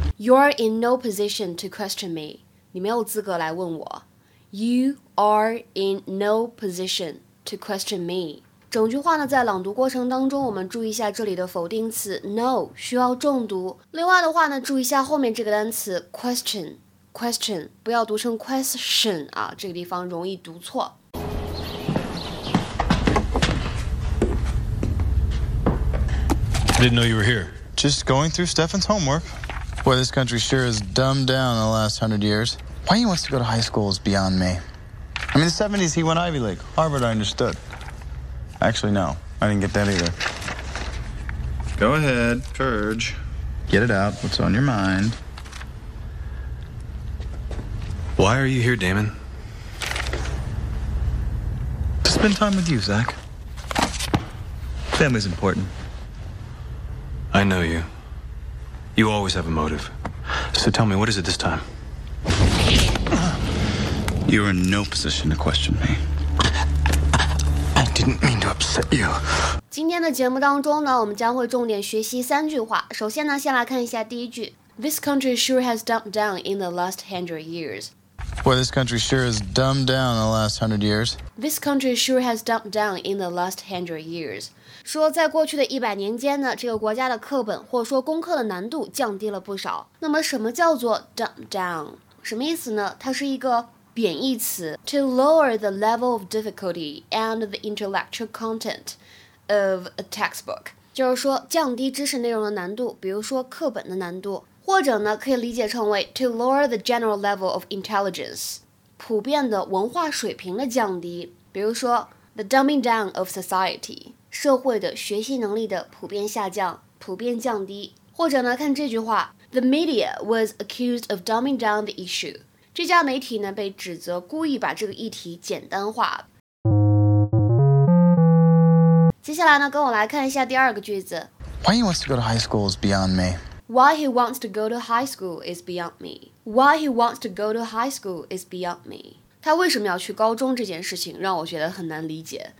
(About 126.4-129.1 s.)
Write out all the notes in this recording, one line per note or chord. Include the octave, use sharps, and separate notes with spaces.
A2
G#2
A2
G#2
A#2
C#3
F3
E3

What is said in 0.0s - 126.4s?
You're in no position to question me. 你没有资格来问我。You are in no position to question me. 整句话呢，在朗读过程当中，我们注意一下这里的否定词 no 需要重读。另外的话呢，注意一下后面这个单词 question question 不要读成 question 啊，这个地方容易读错。Didn't know you were here. Just going through Stefan's homework. Boy, this country sure has dumbed down in the last hundred years. Why he wants to go to high school is beyond me. I mean, the 70s, he went Ivy League. Harvard, I understood. Actually, no. I didn't get that either. Go ahead, purge. Get it out. What's on your mind? Why are you here, Damon? To spend time with you, Zach. Family's important. I know you. You always have a motive. So tell me, what is it this time? You're in no position to question me. I didn't mean to upset you. 今天的节目当中呢，我们将会重点学习三句话。首先呢，先来看一下第一句：This country sure has dumbed down in the last hundred years. Boy, this country sure has dumbed down in the last hundred years. This country sure has dumbed down in the last hundred years. 说在过去的一百年间呢，这个国家的课本或者说功课的难度降低了不少。那么什么叫做 dumb down？什么意思呢？它是一个贬义词，to lower the level of difficulty and the intellectual content of a textbook，就是说降低知识内容的难度，比如说课本的难度，或者呢可以理解成为 to lower the general level of intelligence，普遍的文化水平的降低，比如说 the dumbing down of society，社会的学习能力的普遍下降、普遍降低，或者呢看这句话，the media was accused of dumbing down the issue，这家媒体呢被指责故意把这个议题简单化。